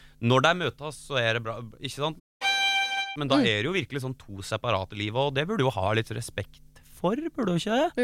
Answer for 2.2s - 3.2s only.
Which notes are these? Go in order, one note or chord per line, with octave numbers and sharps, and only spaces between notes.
G5